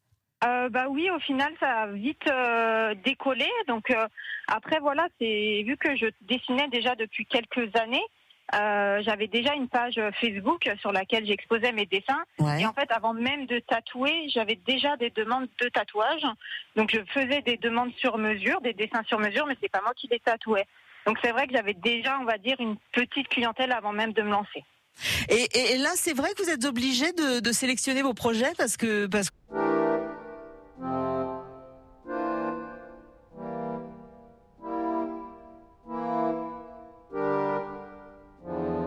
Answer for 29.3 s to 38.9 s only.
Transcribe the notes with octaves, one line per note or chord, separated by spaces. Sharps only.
E3 A3 D4 G4 A#4
F2 C3 F3 C4
E3 A#3 D4 F4 C5
E3 G3 A#3
G3 A#3 E4
E3 A#3 E4
D3 G3 D4 G4 A#4
E2 D3 F3